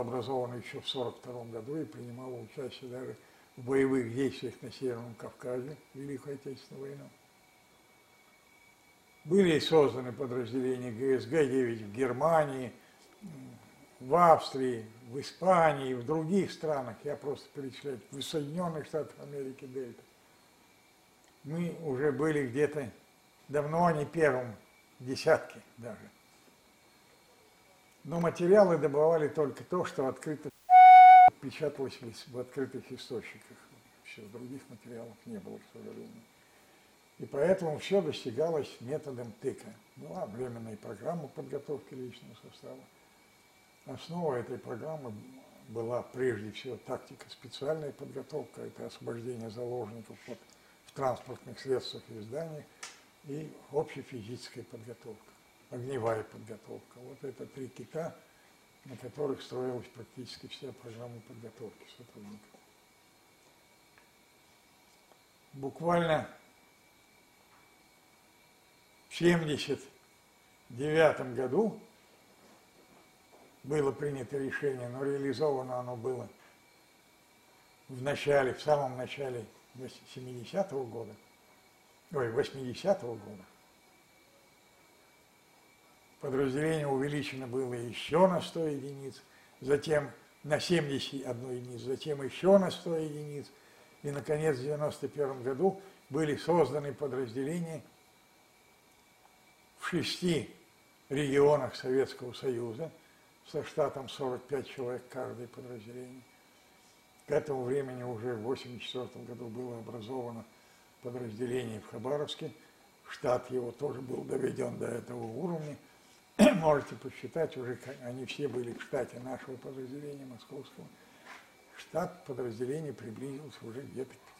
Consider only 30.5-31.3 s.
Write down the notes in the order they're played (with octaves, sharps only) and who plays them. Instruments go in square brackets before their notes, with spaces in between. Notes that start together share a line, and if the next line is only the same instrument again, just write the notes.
[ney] F#5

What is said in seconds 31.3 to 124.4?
печаталось в открытых источниках. Все, других материалов не было, к сожалению. И поэтому все достигалось методом тыка. Была временная программа подготовки личного состава. Основа этой программы была прежде всего тактика специальная подготовка, это освобождение заложников вот, в транспортных средствах и зданиях, и общефизическая подготовка, огневая подготовка. Вот это три кита, на которых строилась практически вся программа подготовки сотрудников. Буквально 1979 году было принято решение, но реализовано оно было в начале, в самом начале 70-го года, ой, 80-го года. Подразделение увеличено было еще на 100 единиц, затем на 71 единиц, затем еще на 100 единиц. И, наконец, в 91 году были созданы подразделения– в шести регионах Советского Союза со штатом 45 человек каждое подразделение. К этому времени уже в 1984 году было образовано подразделений в Хабаровске. Штат его тоже был доведен до этого уровня. Можете посчитать, уже они все были в штате нашего подразделения московского. Штат подразделения приблизился уже где-то к